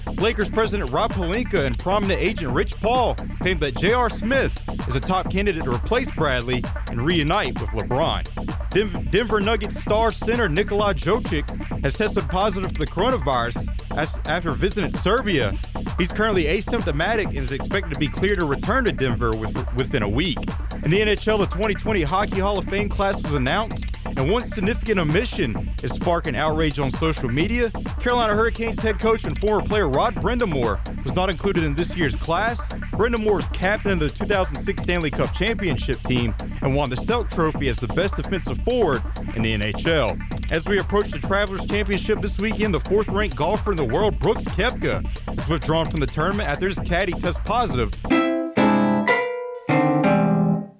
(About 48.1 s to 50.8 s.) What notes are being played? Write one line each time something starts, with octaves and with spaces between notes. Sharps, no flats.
C4 E4 E5
G2 C3 G#3 C4 D4 E4
A#4 B4 F5 B5
D3 D#3 C4
E2 C3 G3 G#3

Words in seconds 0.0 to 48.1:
Lakers president Rob Pelinka and prominent agent Rich Paul claim that J.R. Smith is a top candidate to replace Bradley and reunite with LeBron. Denver Nuggets star center Nikola Jokic has tested positive for the coronavirus after visiting Serbia. He's currently asymptomatic and is expected to be cleared to return to Denver within a week. In the NHL, the 2020 Hockey Hall of Fame class was announced, and one significant omission is sparking outrage on social media. Carolina Hurricanes head coach and former player Rod Brind'Amour was not included in this year's class. Brind'Amour is captain of the 2006 Stanley Cup championship team and won the Selke Trophy as the best defensive forward in the NHL. As we approach the Travelers Championship this weekend, the fourth ranked golfer in the world, Brooks Koepka, is withdrawn from the tournament after his caddy tests positive